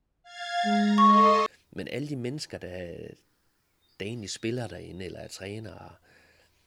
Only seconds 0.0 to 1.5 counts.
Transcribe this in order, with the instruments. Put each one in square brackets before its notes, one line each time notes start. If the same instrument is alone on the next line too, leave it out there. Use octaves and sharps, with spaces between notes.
[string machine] F5 G#6 A6
[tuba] G#3 [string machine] A#5
[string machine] A4 D#5 C6 [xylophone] C#6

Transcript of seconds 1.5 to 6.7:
Men alle de mennesker, der, der egentlig spiller derinde, eller er trænere,